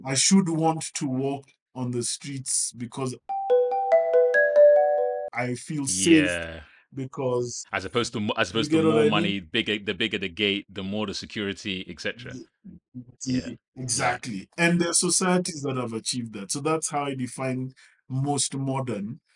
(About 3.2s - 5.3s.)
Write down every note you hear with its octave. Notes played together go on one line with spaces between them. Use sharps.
G5
B4
G5
E5
B4
D5 G#6
D5
F#5
B4